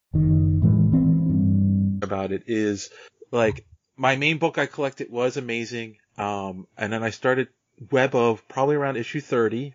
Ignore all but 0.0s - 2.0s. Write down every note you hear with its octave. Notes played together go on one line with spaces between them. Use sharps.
F#1 D#3
A2 E3 G#3
E3 C4
G2